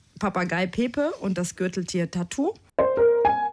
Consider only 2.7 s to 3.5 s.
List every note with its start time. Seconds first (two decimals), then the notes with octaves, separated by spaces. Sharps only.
2.79 C5
2.97 A#4
3.25 G#5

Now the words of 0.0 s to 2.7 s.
Papagei Pepe und das Gürteltier Tattoo.